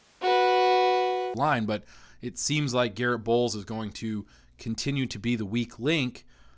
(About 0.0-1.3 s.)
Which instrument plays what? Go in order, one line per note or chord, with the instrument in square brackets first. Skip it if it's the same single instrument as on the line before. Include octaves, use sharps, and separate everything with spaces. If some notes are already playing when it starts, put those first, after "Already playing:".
[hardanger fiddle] F#4 B4